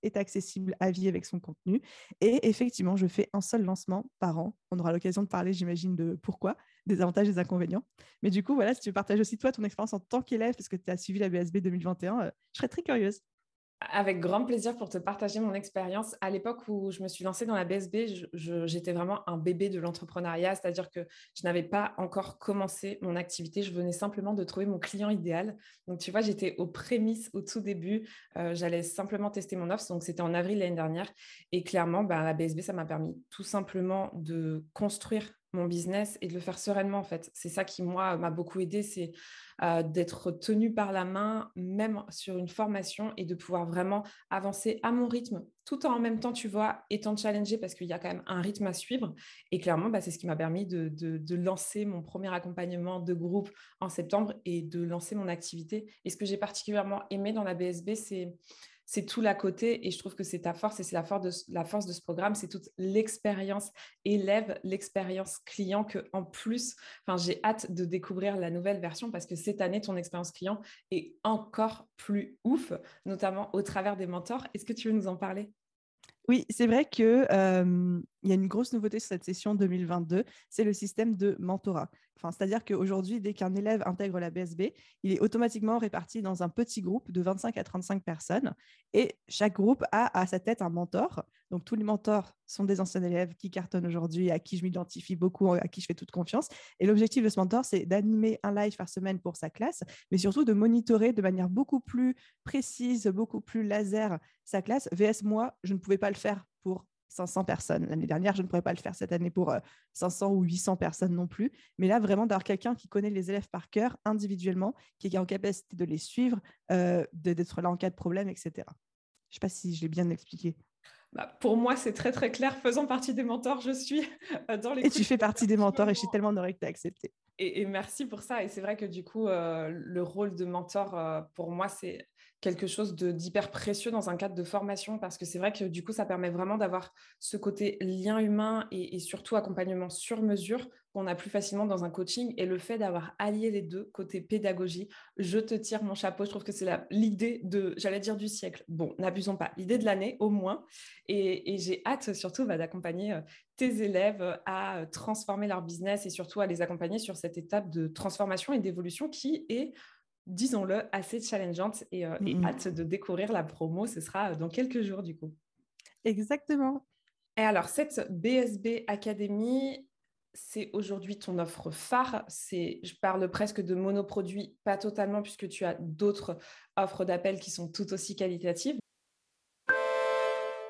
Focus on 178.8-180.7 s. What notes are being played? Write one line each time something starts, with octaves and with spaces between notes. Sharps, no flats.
A4 C5 D5 E5 G6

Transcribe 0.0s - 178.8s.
est accessible à vie avec son contenu. Et effectivement, je fais un seul lancement par an. On aura l'occasion de parler, j'imagine, de pourquoi, des avantages des inconvénients. Mais du coup, voilà, si tu partages aussi toi ton expérience en tant qu'élève, parce que tu as suivi la BSB 2021, euh, je serais très curieuse. Avec grand plaisir pour te partager mon expérience. À l'époque où je me suis lancée dans la BSB, j'étais vraiment un bébé de l'entrepreneuriat, c'est-à-dire que je n'avais pas encore commencé mon activité. Je venais simplement de trouver mon client idéal. Donc, tu vois, j'étais aux prémices au tout début. Euh, j'allais simplement tester mon offre. Donc, c'était en avril l'année dernière. Et clairement, ben, la BSB, ça m'a permis tout simplement de construire mon business et de le faire sereinement en fait. C'est ça qui moi m'a beaucoup aidé, c'est euh, d'être tenu par la main même sur une formation et de pouvoir vraiment avancer à mon rythme tout en, même temps tu vois étant challengé parce qu'il y a quand même un rythme à suivre et clairement bah, c'est ce qui m'a permis de, de, lancer mon premier accompagnement de groupe en septembre et de lancer mon activité. Et ce que j'ai particulièrement aimé dans la BSB c'est c'est tout l'à côté et je trouve que c'est ta force et c'est la force de, ce programme, c'est toute l'expérience élève, l'expérience client que en plus, j'ai hâte de découvrir la nouvelle version parce que cette année ton expérience client est encore plus ouf, notamment au travers des mentors. Est-ce que tu veux nous en parler? Oui, c'est vrai que euh, y a une grosse nouveauté sur cette session 2022, c'est le système de mentorat. C'est-à-dire qu'aujourd'hui, dès qu'un élève intègre la BSB, il est automatiquement réparti dans un petit groupe de 25 à 35 personnes et chaque groupe a à sa tête un mentor. Donc, tous les mentors sont des anciens élèves qui cartonnent aujourd'hui, à qui je m'identifie beaucoup, à qui je fais toute confiance. Et l'objectif de ce mentor, c'est d'animer un live par semaine pour sa classe, mais surtout de monitorer de manière beaucoup plus précise, beaucoup plus laser sa classe. VS, moi, je ne pouvais pas le faire pour 500 personnes. L'année dernière, je ne pourrais pas le faire cette année pour 500 euh, ou 800 personnes non plus. Mais là, vraiment, d'avoir quelqu'un qui connaît les élèves par cœur individuellement, qui est en capacité de les suivre, euh, d'être là en cas de problème, etc. Je ne sais pas si je l'ai bien expliqué. Bah, pour moi, c'est très très clair. Faisant partie des mentors, je suis euh, dans les. Et tu fais partie des mentors et je suis tellement honorée que tu as accepté. Et, merci pour ça. Et c'est vrai que du coup, le rôle de mentor, pour moi, c'est quelque chose d'hyper précieux dans un cadre de formation parce que c'est vrai que du coup, ça permet vraiment d'avoir ce côté lien humain et, surtout accompagnement sur mesure qu'on a plus facilement dans un coaching. Et le fait d'avoir allié les deux, côté pédagogie, je te tire mon chapeau. Je trouve que c'est l'idée de, j'allais dire du siècle. Bon, n'abusons pas, l'idée de l'année au moins. Et, j'ai hâte surtout bah, d'accompagner euh, tes élèves à transformer leur business et surtout à les accompagner sur cette étape de transformation et d'évolution qui est disons-le, assez challengeante et, euh, hâte de découvrir la promo. Ce sera euh, dans quelques jours du coup. Exactement. Et alors, cette BSB Academy, c'est aujourd'hui ton offre phare. C'est, je parle presque de monoproduit, pas totalement, puisque tu as d'autres offres d'appel qui sont tout aussi qualitatives.